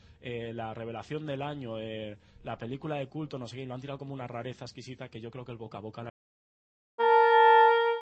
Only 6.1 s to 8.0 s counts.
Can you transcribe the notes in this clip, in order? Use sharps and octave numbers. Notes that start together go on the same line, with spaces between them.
A#4 A5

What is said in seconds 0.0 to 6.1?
eh, la revelación del año, eh, la película de culto, no sé qué, y lo han tirado como una rareza exquisita que yo creo que el boca a boca le